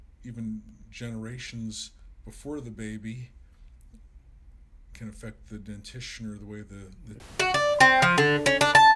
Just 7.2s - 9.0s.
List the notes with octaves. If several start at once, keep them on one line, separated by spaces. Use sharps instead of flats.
F#4
D5
C4
F3
D3
C#4
D4
A5